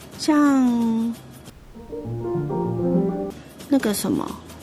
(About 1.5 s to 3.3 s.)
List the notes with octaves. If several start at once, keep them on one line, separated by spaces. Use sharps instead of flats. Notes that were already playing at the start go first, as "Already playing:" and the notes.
A#3
D4 A#4
A#2
A#3 F4
D3
F3 A#3 G4
A#2
F3 C4
G3
D4 G4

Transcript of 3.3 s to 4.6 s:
那个什么